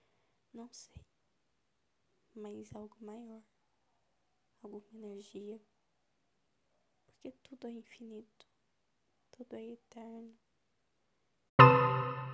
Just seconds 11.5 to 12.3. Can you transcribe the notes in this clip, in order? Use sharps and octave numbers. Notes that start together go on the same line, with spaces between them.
C3 B4 A5 C6 D#6 E7